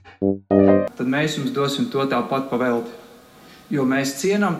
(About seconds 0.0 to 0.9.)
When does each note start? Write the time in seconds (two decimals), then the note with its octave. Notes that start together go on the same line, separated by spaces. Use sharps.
0.22 G2
0.51 G2 D#5
0.59 D5
0.68 C5 D#5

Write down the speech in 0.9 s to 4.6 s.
tad mēs jums dosim to tāpat pavelti. Jo mēs cienām